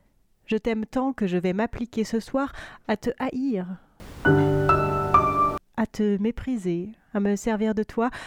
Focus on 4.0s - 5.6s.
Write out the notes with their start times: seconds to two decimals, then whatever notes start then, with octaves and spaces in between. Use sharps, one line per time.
4.25 G2 D3 G3 F#6
4.69 E6
5.14 D6